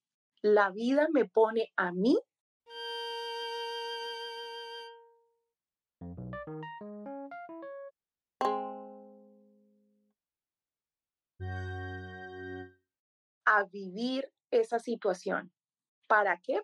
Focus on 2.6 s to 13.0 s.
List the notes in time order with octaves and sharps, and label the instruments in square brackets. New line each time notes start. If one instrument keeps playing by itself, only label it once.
[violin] A#4 G6
[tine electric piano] F2
B1
D5
D#3
A#5
G#3
C#4
F5
E4
C#5
[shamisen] G#3 C4
[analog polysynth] F#2 F#4 G6 A#6